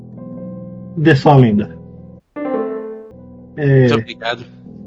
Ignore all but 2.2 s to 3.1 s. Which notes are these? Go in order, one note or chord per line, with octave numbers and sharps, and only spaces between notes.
D4
C4
A3